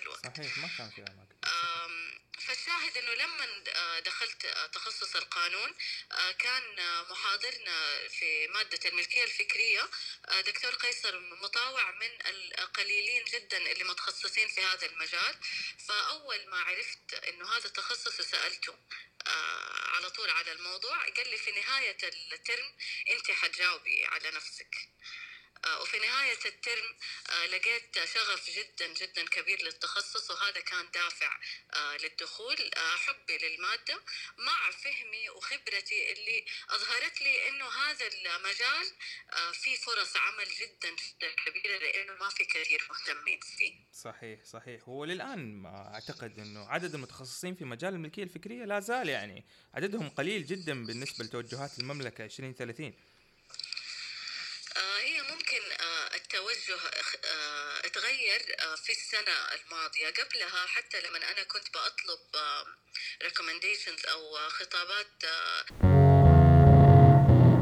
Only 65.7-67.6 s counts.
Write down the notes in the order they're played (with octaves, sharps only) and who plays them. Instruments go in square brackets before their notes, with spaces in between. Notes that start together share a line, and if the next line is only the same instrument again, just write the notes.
[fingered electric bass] F#2 [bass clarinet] C#3
[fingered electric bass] E2
E2 G#2
F#2 B2
F#2 B2
E3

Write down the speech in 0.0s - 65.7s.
الوقت. صحيح ما كان في أماكن فالشاهد إنه لما آه، دخلت آه، تخصص القانون آه، كان محاضرنا في مادة الملكية الفكرية دكتور قيصر مطاوع من القليلين جدا اللي متخصصين في هذا المجال. فأول ما عرفت إنه هذا التخصص سألته على طول على الموضوع قال لي في نهاية الترم أنت حتجاوبي على نفسك. وفي نهاية الترم آه، لقيت شغف جدا جدا كبير للتخصص وهذا كان دافع آه، للدخول حبي للمادة مع فهمي وخبرتي اللي أظهرت لي أنه هذا المجال فيه فرص عمل جدا جدا كبيرة لأنه ما في كثير مهتمين فيه. صحيح صحيح. هو للآن أعتقد أنه عدد المتخصصين في مجال الملكية الفكرية لا زال يعني عددهم قليل جدا بالنسبة لتوجهات المملكة 2030 آه، هي ممكن آه، التوجه آه، اتغير في السنة الماضية. قبلها حتى لما أنا كنت بأطلب recommendations أو خطابات